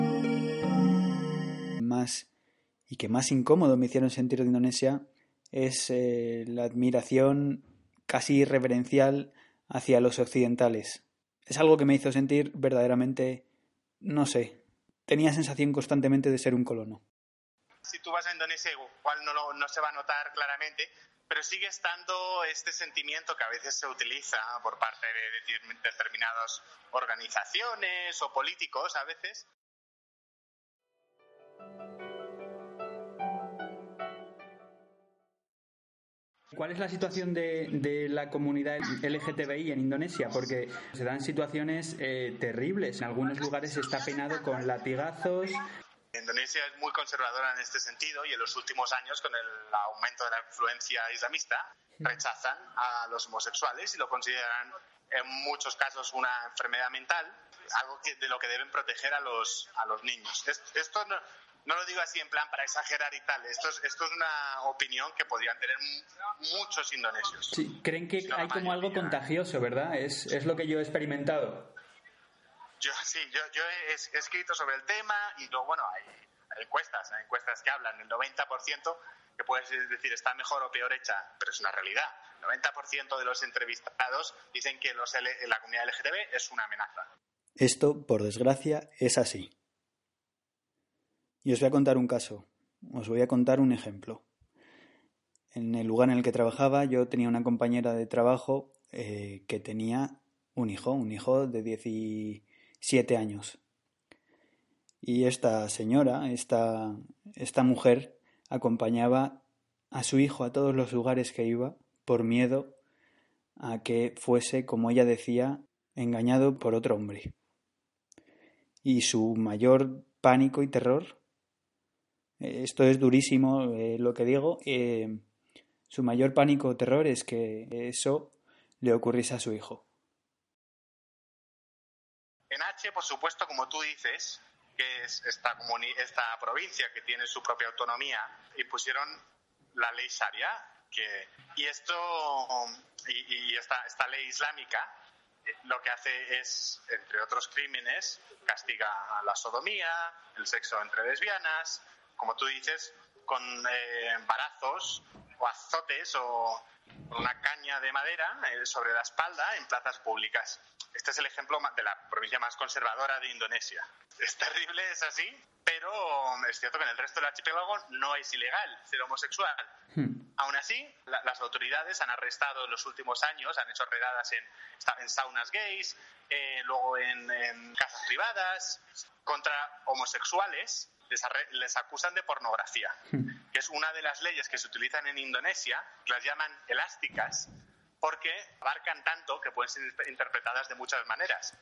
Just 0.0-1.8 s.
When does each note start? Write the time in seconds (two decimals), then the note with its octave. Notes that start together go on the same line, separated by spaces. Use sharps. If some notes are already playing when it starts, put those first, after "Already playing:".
Already playing: D#3 A#3 C#4 A#4
0.24 A#4
0.62 D#3 F#3 C4